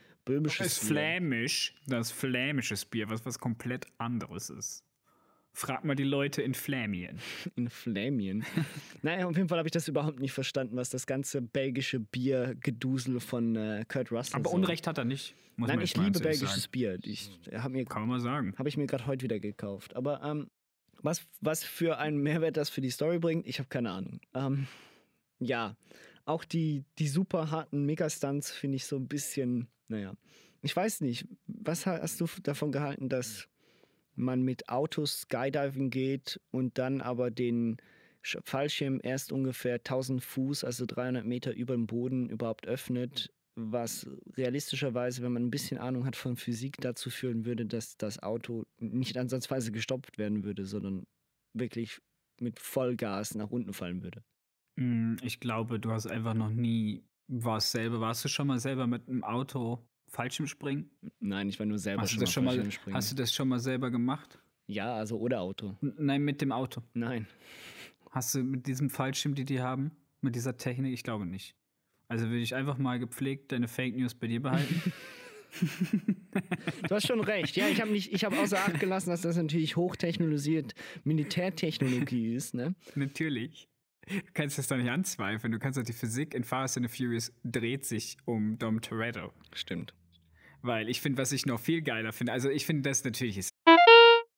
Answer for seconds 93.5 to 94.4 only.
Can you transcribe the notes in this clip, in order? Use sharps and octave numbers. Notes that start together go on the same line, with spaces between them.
E4
F5
A#4